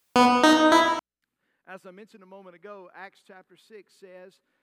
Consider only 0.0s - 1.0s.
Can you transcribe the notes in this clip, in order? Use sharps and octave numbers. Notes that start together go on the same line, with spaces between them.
B3
D#4
E4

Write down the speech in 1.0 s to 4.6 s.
As I mentioned a moment ago, Acts chapter 6 says